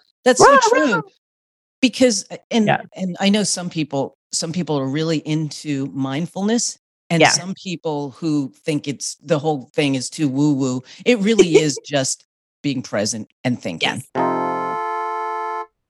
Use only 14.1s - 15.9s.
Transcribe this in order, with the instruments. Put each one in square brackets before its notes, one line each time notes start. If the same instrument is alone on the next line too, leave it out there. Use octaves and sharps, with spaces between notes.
[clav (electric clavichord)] C3 F3 C4 D#4 [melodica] F4 A4